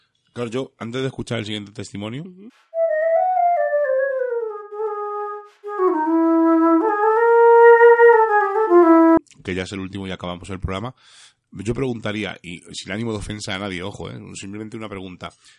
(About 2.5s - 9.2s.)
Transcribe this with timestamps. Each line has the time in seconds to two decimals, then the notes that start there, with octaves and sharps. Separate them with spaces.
2.74 E5
2.87 D#5
3.02 E5
3.15 F#5
3.36 F5
3.56 D5
3.71 D5
3.84 C5
3.99 C#5
4.08 C5
4.19 B4
4.29 A#4
4.40 A4
4.50 G#4
4.70 G#4
4.79 A4
4.86 G#4
5.64 G#4
5.78 F#4
5.87 E4
5.92 D#4
6.06 E4
6.81 A4
6.88 G#4
7.03 A4
7.16 A#4
8.13 A4
8.27 G#4
8.40 G4
8.55 A4
8.68 F4
8.82 E4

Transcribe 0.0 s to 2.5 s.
claro yo antes de escuchar el siguiente testimonio